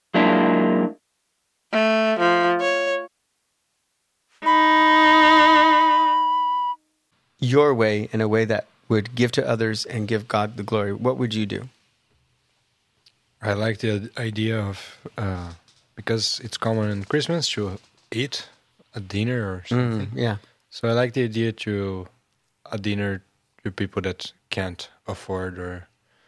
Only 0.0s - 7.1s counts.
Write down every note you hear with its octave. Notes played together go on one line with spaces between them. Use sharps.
F#3 G#3 A#3 D4 E4 F4
A3
F3
C#5
D#4 B5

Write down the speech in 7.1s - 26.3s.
your way in a way that would give to others and give God the glory, what would you do? I like the idea of uh, because it's common in Christmas to eat a dinner or something. Mm, yeah. So I like the idea to a dinner to people that can't afford or